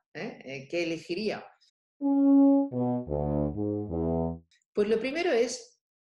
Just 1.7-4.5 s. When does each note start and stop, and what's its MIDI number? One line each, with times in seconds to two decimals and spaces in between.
2.03 2.62 61
2.73 2.96 47
3.08 3.45 38
3.54 3.83 44
3.89 4.28 40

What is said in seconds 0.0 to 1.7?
¿Eh? Eh, ¿Qué elegiría?